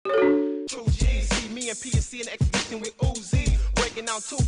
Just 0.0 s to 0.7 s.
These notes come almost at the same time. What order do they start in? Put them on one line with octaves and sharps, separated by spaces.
G4 C#5 A4 F#4 D4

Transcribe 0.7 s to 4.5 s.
true G's. See me and PSC in the exhibition with Uzi. Breaking down two